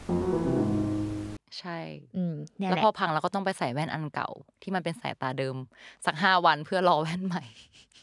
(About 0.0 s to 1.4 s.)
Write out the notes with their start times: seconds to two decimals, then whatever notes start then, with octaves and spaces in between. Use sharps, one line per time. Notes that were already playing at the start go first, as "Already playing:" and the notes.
0.09 F2
0.21 F#3
0.33 E3
0.44 C3
0.56 G#2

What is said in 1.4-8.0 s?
ใช่อืมเนี่ยแล้วแหละพอพังเราก็ต้องไปใส่แว่นอันเก่าที่มันเป็นสายตาเดิมสักห้าวันเพื่อรอแว่นใหม่